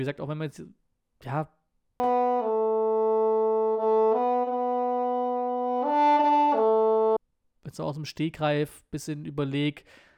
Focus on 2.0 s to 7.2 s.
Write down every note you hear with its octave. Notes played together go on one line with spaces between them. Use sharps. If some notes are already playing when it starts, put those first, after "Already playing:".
Already playing: B3
A3
A3
B3
B3
D4
D4
A3